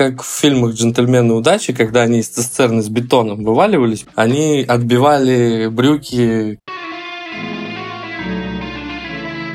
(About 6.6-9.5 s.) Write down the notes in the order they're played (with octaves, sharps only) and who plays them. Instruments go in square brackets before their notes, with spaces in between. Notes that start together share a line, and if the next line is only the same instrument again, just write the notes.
[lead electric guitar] F#4
F4
E4
F4
E4
[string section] A1 A2 E3 G#3 B3 [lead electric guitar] F4
[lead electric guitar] F4
F4
F4
F#4
F4
E4
[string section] C2 A#2 F#3 A3 [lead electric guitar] D#4
[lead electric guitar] F4
D4
F4
[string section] C#3 E3 A3 [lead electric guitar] E4
[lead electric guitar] E4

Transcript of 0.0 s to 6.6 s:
как в фильмах «Джентльмены удачи», когда они из цистерны с бетоном вываливались, они отбивали брюки